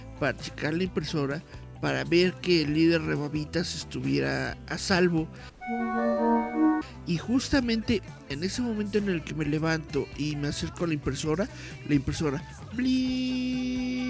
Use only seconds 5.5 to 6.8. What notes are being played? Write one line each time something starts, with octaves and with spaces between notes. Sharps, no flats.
F#5
A#3
F#4
A#3
D5
A#3 D#4
F#5
D#4 F#4